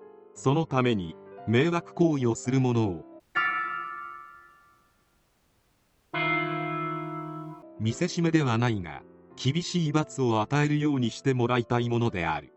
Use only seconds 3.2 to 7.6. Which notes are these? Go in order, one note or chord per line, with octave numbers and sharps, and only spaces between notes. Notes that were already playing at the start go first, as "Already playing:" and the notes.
D6 E6 F6 A6 B6 C#7
D#3 E3 E4 F4